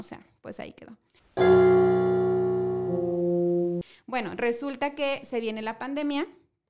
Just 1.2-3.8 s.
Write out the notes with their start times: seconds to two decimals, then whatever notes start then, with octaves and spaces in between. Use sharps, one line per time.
1.37 B1 F#2 F5
2.88 F3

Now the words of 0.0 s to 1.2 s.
O sea, pues ahí quedó.